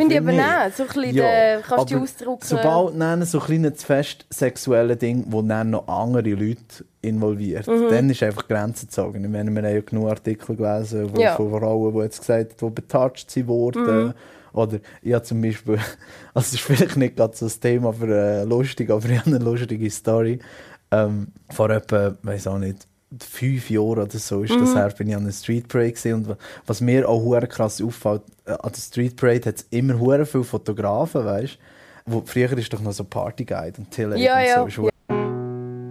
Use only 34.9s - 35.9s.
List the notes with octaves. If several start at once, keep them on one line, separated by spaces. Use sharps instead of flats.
B2 G#3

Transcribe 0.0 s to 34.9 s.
Finde ich mich. auch. So ein bisschen, äh, kannst du aber ausdrucken. Sobald dann so kleine zu fest sexuelle Dinge, wo dann noch andere Leute involviert, Mhm. dann ist einfach Grenzen gezogen. Ich meine, wir haben ja genug Artikel gelesen wo, Ja. Mhm. von Frauen, die jetzt gesagt haben, die betatscht sie wurden. Oder ich habe zum Beispiel, also es ist vielleicht nicht gerade so das Thema für äh, lustig, aber ich habe eine lustige Story. Ähm, vor etwa, weiß auch nicht, fünf Jahren oder so ist Mhm. das her, bin ich an einer Street Parade gesehen und wa- was mir auch hure krass auffällt, äh, an der Street Parade hat es immer hure viele Fotografen, weißt wo Früher ist doch noch so Partyguide und Till Ja, und ja, so, ist hure